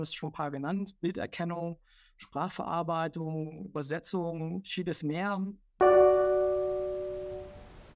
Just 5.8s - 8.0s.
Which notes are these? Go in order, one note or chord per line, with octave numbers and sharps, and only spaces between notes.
F#4 D5 F#5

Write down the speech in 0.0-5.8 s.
Du hast schon ein paar genannt: Bilderkennung, Sprachverarbeitung, Übersetzung, vieles mehr.